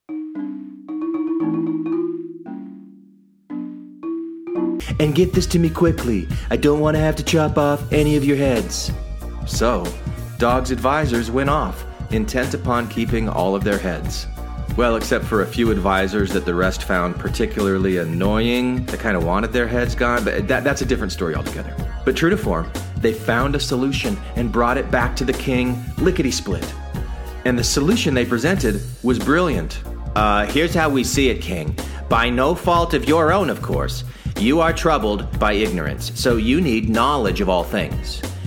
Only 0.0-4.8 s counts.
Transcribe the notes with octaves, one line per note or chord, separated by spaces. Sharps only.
D#4
G3 C4 D4
D#4
E4
D#4
E4
E3 A3 C4 D#4
E4
D#4
E4
F4
G3 A#3 C#4
F#3 B3 D4
E4
F4
F#3 B3 D4 E4